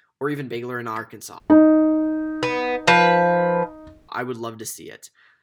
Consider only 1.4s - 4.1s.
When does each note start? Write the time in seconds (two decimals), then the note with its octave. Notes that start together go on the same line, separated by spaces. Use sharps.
1.50 D#4
2.43 B3
2.87 F3 B4